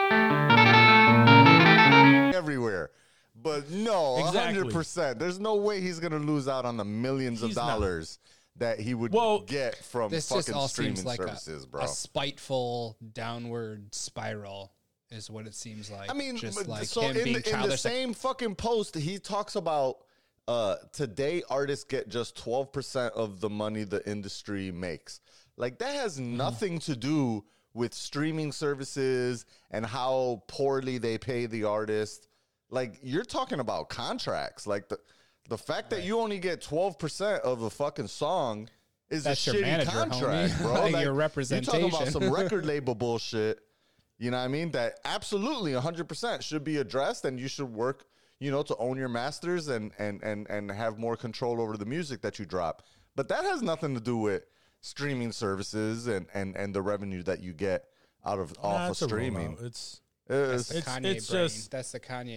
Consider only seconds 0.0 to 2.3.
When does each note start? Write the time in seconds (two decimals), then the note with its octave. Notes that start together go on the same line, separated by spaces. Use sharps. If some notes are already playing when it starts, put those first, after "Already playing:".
Already playing: G4
0.11 A3
0.30 D3
0.49 A#2 A#4
0.57 A4
0.66 G4
0.69 F4 A4
0.88 A3
1.07 A#2
1.27 C#3 A#4
1.45 E3 A4
1.60 F4
1.65 A3 G4
1.78 A4
1.85 C#3
1.92 A#4
2.04 C#4